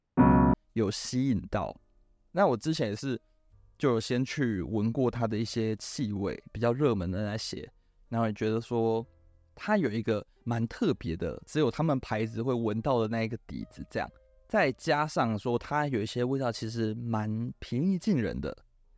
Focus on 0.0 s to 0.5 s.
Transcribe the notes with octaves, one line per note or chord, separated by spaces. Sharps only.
C#2 B2 F#3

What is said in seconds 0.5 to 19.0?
有吸引到。那我之前也是，就有先去闻过他的一些气味，比较热门的那些，然后也觉得说他有一个蛮特别的，只有他们牌子会闻到的那一个底子。这样，再加上说他有一些味道其实蛮平易近人的，